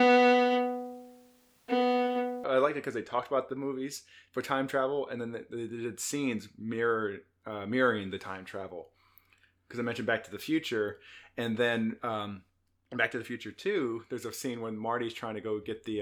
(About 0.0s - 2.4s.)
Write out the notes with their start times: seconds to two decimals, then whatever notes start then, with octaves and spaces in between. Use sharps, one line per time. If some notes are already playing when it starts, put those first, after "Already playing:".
Already playing: B3
1.69 B3